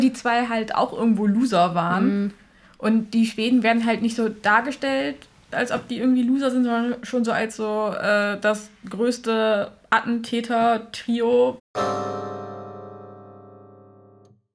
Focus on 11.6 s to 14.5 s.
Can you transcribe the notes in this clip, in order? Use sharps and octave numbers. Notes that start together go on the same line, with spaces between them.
G#2 C#3 G3 A3 C4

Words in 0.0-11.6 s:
die zwei halt auch irgendwo Loser waren. Mhm. Und die Schweden werden halt nicht so dargestellt, als ob die irgendwie Loser sind, sondern schon so als so äh, das größte Attentäter-Trio,